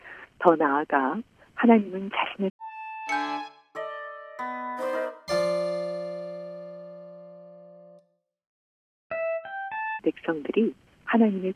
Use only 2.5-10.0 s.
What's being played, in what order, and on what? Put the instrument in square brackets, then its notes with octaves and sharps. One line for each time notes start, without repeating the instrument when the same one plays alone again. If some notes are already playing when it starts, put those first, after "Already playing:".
[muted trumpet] A5
[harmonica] D3 E5 [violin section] G#5 [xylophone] G6 C#7
[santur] A4 D5 D#5
B3
[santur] D#4 D5 [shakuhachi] C5
[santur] D#4 A#4
[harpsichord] F3 F4 D5 C6
[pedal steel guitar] E5
G5
A5